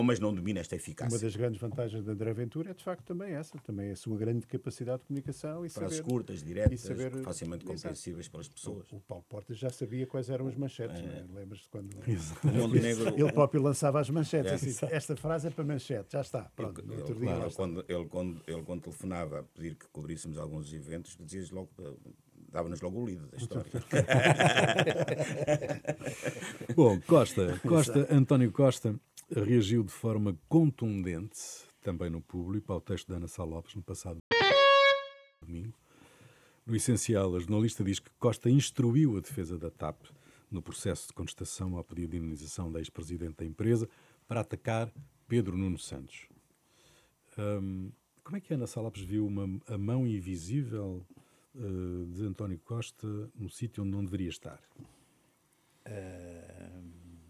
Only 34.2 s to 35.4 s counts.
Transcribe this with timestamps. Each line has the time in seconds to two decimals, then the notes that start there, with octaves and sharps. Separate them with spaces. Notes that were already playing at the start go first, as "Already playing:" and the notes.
34.32 A#4
34.42 G4
34.52 C#5